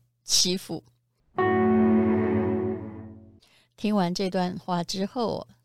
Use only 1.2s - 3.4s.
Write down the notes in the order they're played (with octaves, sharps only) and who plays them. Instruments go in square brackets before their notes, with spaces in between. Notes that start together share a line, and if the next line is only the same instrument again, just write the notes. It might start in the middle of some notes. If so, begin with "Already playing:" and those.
[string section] F#2 A2 [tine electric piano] F#4